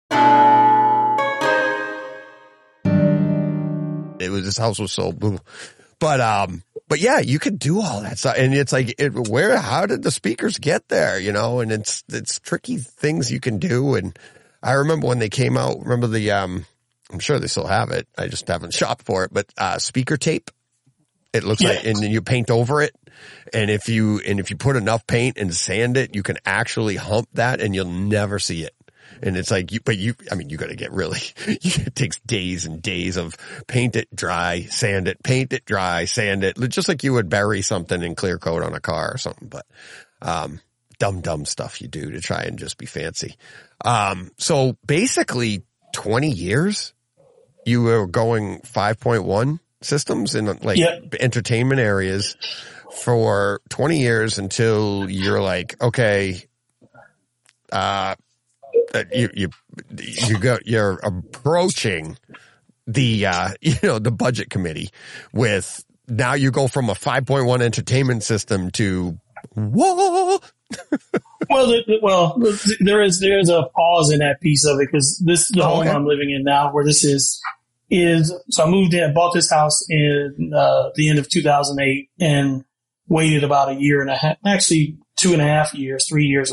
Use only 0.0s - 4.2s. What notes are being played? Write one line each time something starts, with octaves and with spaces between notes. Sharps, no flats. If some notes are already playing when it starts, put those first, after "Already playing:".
B2 A3 D4 E4
C#5
D#4 G#4 C5
D#3 F#3 G3 D4 D#4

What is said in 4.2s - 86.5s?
It was this house was so but um but yeah, you could do all that stuff. And it's like, it, where, how did the speakers get there? You know, and it's, it's tricky things you can do. And I remember when they came out, remember the, um, I'm sure they still have it. I just haven't shopped for it, but, uh, speaker tape. It looks Yeah. like, and then you paint over it. And if you, and if you put enough paint and sand it, you can actually hump that and you'll never see it. And it's like you, but you, I mean, you got to get really, it takes days and days of paint it dry, sand it, paint it dry, sand it, just like you would bury something in clear coat on a car or something. But, um, dumb, dumb stuff you do to try and just be fancy. Um, so basically 20 years you were going 5.1 systems in like Yep. entertainment areas for 20 years until you're like, okay, uh, you, you, you go, you're approaching the, uh, you know, the budget committee with now you go from a 5.1 entertainment system to whoa. Well, the, the- well, there is there is a pause in that piece of it because this the Oh, home okay. I'm living in now, where this is is so I moved in, bought this house in uh, the end of 2008, and waited about a year and a half, actually two and a half years, three years